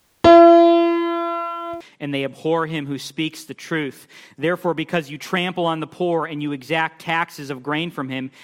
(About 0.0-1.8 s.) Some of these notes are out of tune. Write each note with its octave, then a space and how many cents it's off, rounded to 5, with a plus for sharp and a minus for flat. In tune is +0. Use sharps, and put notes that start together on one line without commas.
E4 +45